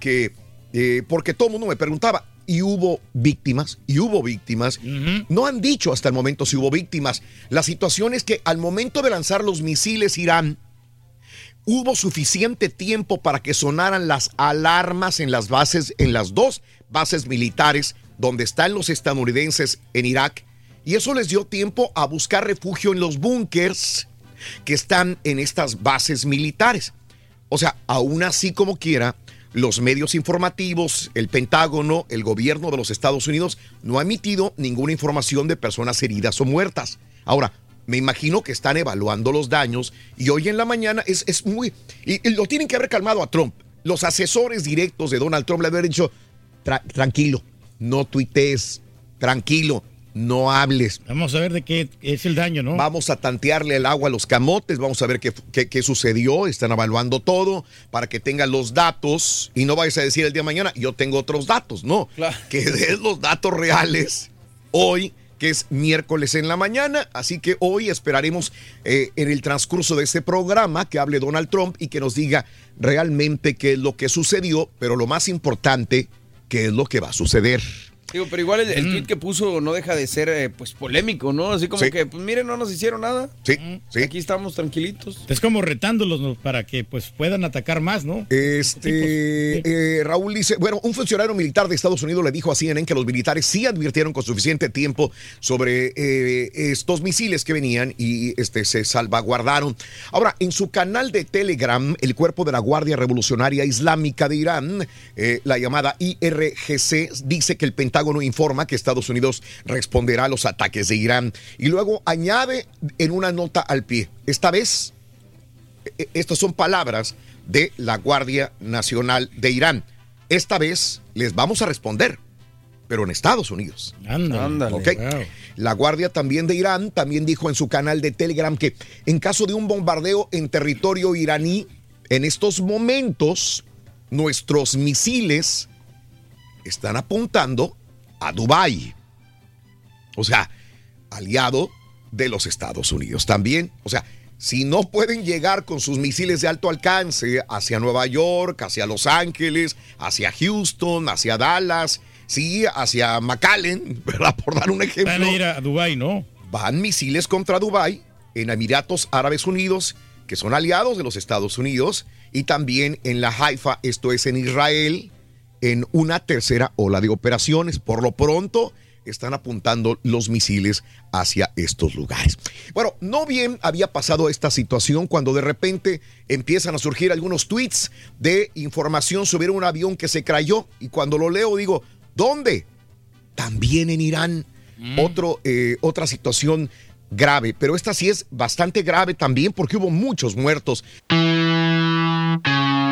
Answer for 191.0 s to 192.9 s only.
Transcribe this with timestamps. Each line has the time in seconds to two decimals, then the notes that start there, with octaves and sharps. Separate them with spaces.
191.12 E3
192.47 C#3